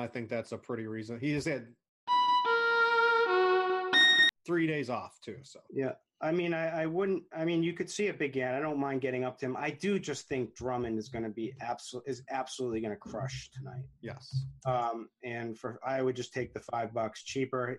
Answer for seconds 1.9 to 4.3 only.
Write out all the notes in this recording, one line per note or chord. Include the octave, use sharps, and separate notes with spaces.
B5
A#4
F#4
A#6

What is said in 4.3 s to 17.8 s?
three days off too. So Yeah. I mean, I, I wouldn't. I mean, you could see it big again. I don't mind getting up to him. I do just think Drummond is going to be absolute is absolutely going to crush tonight. yes, Um, and for I would just take the five bucks cheaper.